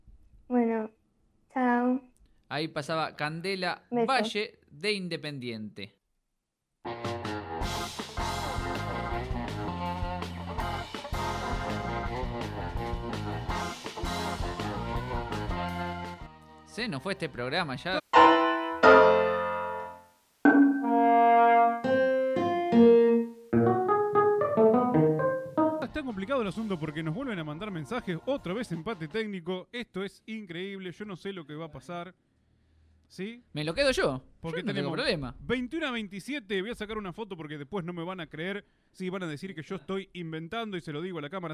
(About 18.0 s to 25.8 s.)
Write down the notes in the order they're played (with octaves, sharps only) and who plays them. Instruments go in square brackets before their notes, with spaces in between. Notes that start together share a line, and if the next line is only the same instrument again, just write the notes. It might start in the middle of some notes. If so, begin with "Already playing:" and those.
[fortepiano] E4 B4 G5 A5 A#5 C6
F2 A3 C4 D#5 D#6 F6
[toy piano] C#4
[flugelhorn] A#3
[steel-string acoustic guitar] C4
F4
A#3
[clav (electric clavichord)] A#2
F#4
G#4
G#4
D5
A3
B3
D#3
C5
D#4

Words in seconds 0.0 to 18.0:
Bueno, Ahí pasaba Candela Besos. Valle de Independiente. Se nos fue este programa ya.